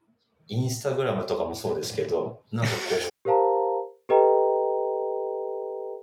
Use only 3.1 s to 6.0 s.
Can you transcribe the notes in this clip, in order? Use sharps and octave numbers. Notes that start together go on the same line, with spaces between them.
G4 A#4 C5 F5 A5 A#5
G4 A4 B4 D#5 G5 A#5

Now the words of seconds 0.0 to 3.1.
インスタグラムとかもそうですけど、なんかこ